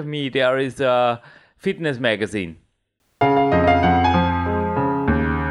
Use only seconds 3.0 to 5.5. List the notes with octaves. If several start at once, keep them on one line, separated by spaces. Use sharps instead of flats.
C#3 F5
F5
F2 D#5
D#5
F5
F2 F#5
G#5
F3
G#3
C#3
D#2